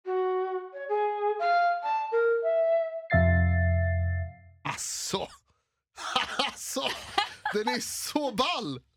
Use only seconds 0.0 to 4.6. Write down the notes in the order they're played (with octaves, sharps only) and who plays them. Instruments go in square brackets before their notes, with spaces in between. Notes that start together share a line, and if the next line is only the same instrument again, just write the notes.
[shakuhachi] F#4
C#5
G#4
F5
A5
A#4
E5
[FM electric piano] F2 C3 E5 F5 A6 C7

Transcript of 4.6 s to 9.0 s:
Alltså! alltså! Den är så ball!